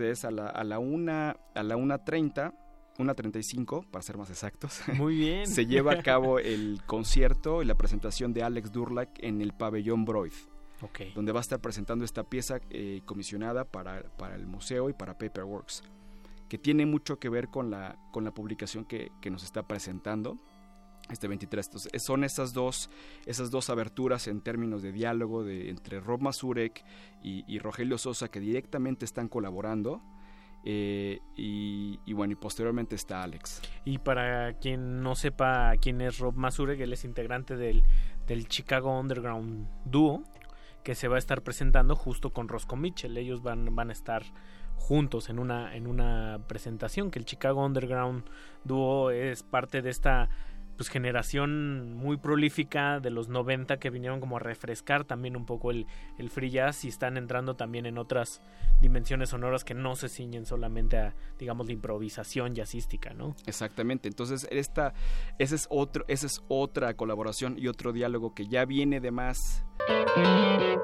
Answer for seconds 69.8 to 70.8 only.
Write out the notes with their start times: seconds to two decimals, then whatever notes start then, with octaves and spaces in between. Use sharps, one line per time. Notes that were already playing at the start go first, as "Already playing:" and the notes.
Already playing: C5 D5
69.89 A3 B4 C#5
70.07 A#4 C5
70.17 F3
70.24 F#3 A4 B4
70.37 G#3
70.43 G3
70.60 F#3